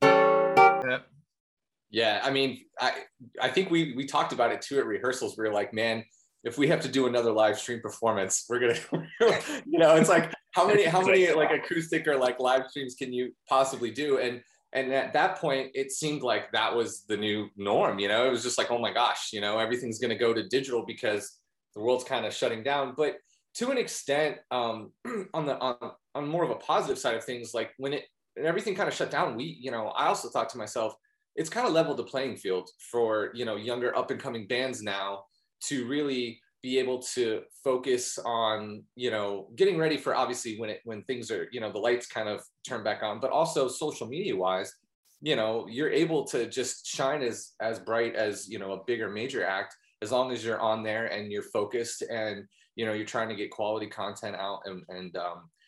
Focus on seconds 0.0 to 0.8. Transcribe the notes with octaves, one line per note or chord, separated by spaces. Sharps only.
E3 G3 C#4 A4 C#5
G4 A#4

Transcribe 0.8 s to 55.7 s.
Yeah. Yeah, I mean, I I think we we talked about it too at rehearsals. We are like, man, if we have to do another live stream performance, we're gonna, you know, it's like how many how many like acoustic or like live streams can you possibly do? And and at that point, it seemed like that was the new norm. You know, it was just like, oh my gosh, you know, everything's gonna go to digital because the world's kind of shutting down. But to an extent, um, on the on on more of a positive side of things, like when it and everything kind of shut down, we, you know, I also thought to myself, it's kind of leveled the playing field for you know younger up and coming bands now to really be able to focus on you know getting ready for obviously when it when things are you know the lights kind of turn back on but also social media wise you know you're able to just shine as as bright as you know a bigger major act as long as you're on there and you're focused and you know you're trying to get quality content out and, and um,